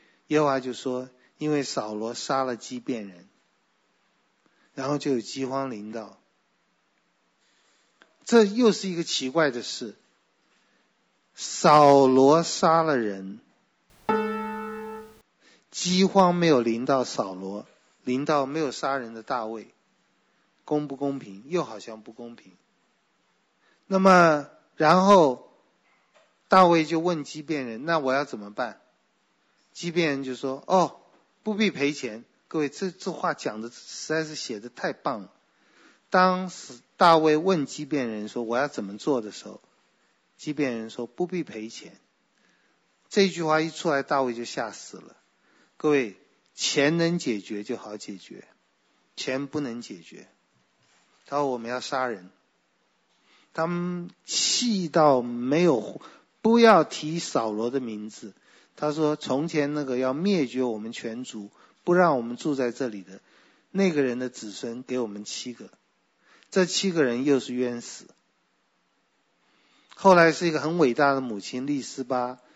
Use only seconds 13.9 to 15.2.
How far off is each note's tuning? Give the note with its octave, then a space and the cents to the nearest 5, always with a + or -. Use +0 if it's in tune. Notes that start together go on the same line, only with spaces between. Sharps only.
G#3 +20 A4 +0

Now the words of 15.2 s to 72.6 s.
饥荒没有临到扫罗，临到没有杀人的大卫，公不公平？又好像不公平。那么，然后大卫就问畸变人：“那我要怎么办？”畸变人就说：“哦，不必赔钱。”各位，这这话讲的实在是写的太棒了。当时大卫问畸变人说：“我要怎么做的时候？”畸变人说：“不必赔钱。”这句话一出来，大卫就吓死了。各位，钱能解决就好解决，钱不能解决。他说我们要杀人，他们气到没有，不要提扫罗的名字。他说从前那个要灭绝我们全族，不让我们住在这里的那个人的子孙给我们七个，这七个人又是冤死。后来是一个很伟大的母亲利斯巴